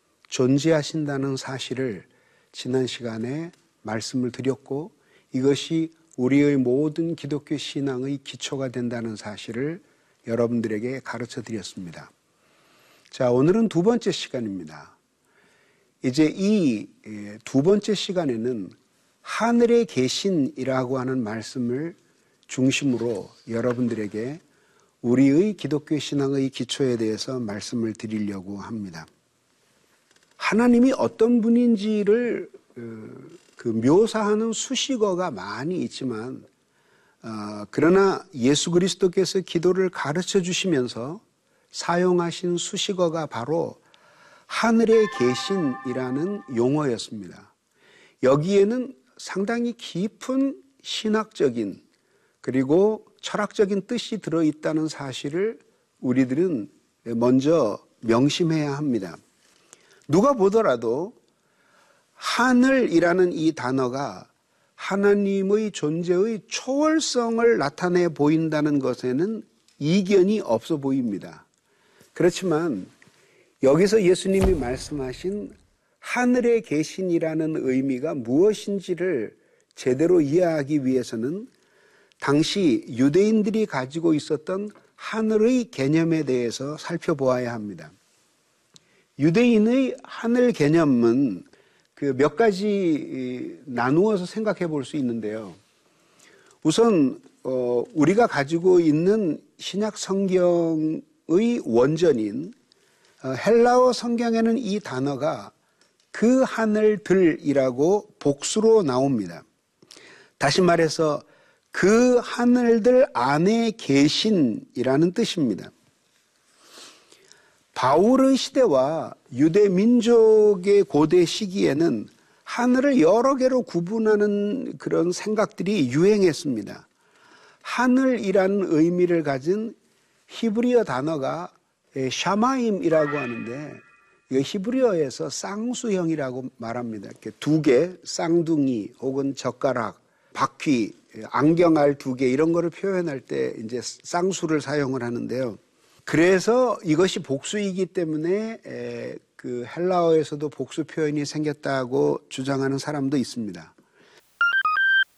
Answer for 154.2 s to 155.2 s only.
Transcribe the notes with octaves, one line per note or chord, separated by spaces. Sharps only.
F6
G6
D#6
G6